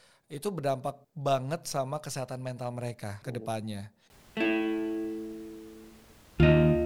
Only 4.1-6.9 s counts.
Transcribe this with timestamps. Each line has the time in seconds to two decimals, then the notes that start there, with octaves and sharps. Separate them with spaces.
4.37 A3 E4
6.40 D#2 F4 D#5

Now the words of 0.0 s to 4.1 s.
itu berdampak banget sama kesehatan mental mereka ke depannya.